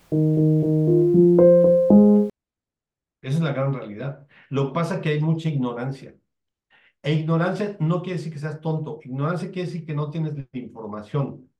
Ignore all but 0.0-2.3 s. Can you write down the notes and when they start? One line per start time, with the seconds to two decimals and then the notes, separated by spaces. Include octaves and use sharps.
0.12 D#3
0.37 D#3
0.62 D#3
0.87 F4
1.14 F3
1.39 C5
1.64 C5
1.90 G#3